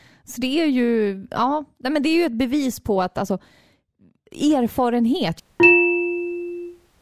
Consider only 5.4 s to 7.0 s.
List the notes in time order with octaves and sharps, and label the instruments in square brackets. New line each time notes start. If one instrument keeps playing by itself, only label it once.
[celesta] F4 E7